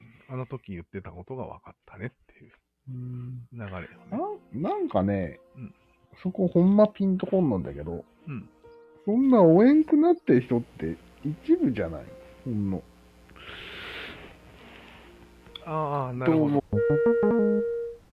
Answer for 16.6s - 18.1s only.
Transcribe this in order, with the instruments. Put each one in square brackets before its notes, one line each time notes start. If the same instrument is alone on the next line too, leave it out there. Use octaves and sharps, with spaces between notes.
[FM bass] G#2 [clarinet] A#4
[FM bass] D3
A#3
G#3
A#3
G#3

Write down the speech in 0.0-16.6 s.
あの時言ってたことが分かったねっていううん。流れよね。ななんかね、うんそこほんまピンとこんなんだけど、うん。そんなおえんくなってる人って一部じゃない？ほんの。ああ、なとるほど。